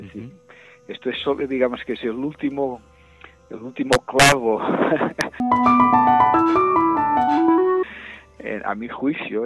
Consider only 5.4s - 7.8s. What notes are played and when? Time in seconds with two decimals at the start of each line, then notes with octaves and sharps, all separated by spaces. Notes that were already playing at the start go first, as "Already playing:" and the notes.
Already playing: B3
5.52 B5
5.66 D6
5.80 B5
5.93 B3 A5
6.07 F#5
6.20 B5
6.34 E4 E6
6.55 F#4 D6
6.76 E4 B5
6.96 D4 A5
7.17 B3 F#5
7.28 D4
7.37 E4
7.48 E4
7.58 F#4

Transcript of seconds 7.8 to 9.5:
a mi juicio,